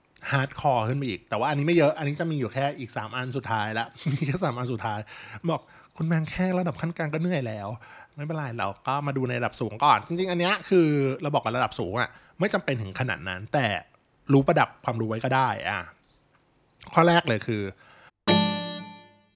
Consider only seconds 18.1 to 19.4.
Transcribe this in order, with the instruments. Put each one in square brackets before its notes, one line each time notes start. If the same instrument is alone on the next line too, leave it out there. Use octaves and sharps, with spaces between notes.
[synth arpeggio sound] G#2 F3 G#3 [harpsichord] D4